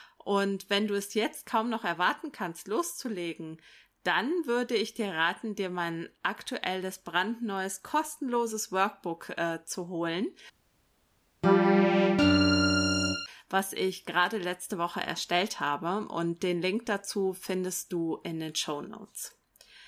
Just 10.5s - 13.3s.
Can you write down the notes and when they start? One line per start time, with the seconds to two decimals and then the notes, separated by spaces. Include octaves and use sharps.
11.44 F3 G3
12.19 F#2 D4 F6